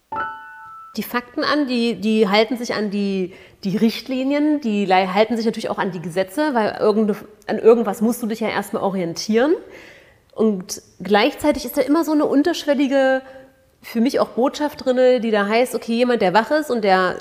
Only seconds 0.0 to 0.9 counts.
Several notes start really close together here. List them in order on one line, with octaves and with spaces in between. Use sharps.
A5 E6 F#6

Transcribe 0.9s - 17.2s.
die Fakten an, die, die halten sich an die, die Richtlinien, die halten sich natürlich auch an die Gesetze, weil an irgendwas musst du dich ja erstmal orientieren. Und gleichzeitig ist da immer so eine unterschwellige, für mich auch Botschaft drin, die da heißt, okay, jemand, der wach ist und der